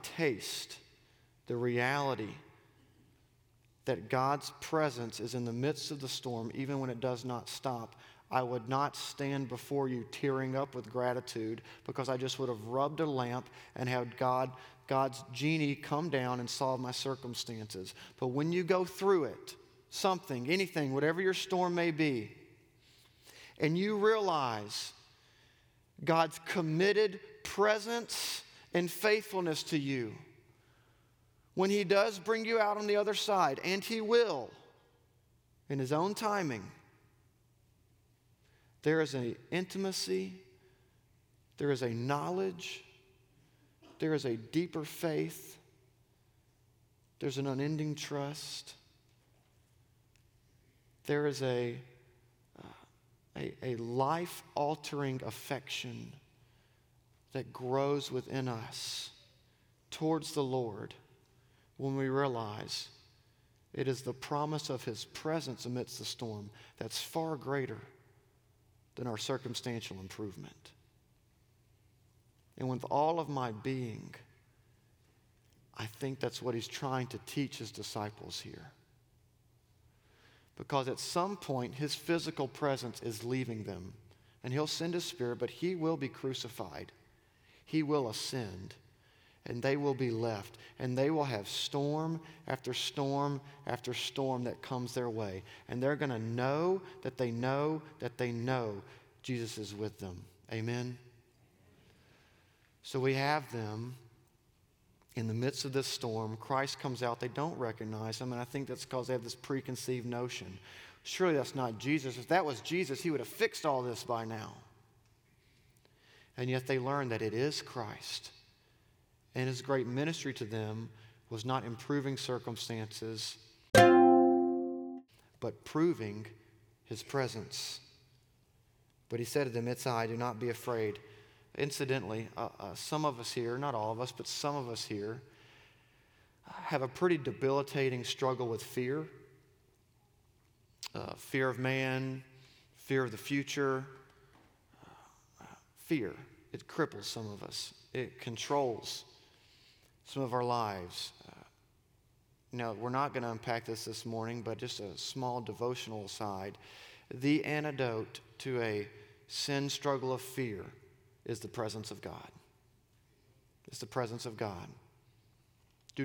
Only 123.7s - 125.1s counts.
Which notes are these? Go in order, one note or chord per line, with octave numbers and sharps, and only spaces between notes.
C4 F4